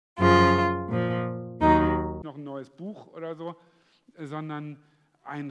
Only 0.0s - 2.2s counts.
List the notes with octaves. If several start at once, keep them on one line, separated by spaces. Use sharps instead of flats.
F#2 C#3 F3 F4
A#2 F3
D#2 D#3 F#3 D#4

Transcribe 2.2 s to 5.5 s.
noch ein neues Buch oder so, sondern ein